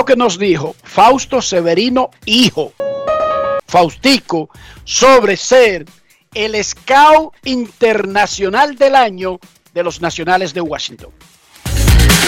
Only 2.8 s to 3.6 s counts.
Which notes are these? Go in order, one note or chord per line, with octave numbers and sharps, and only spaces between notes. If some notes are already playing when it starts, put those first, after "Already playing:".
Already playing: C#5
D#5
D#5
C#5
C#5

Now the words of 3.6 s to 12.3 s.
Faustico, sobre ser el Scout Internacional del Año de los Nacionales de Washington.